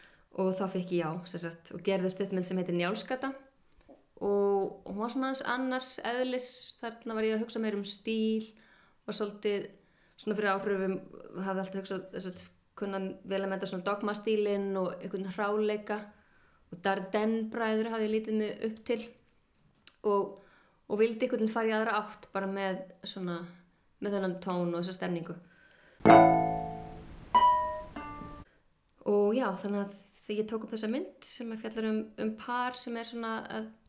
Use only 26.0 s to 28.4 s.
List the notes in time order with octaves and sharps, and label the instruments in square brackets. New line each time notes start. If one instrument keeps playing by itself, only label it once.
[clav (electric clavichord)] A1 A2 [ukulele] A4 F5 F#5
[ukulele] D#5 B5
D4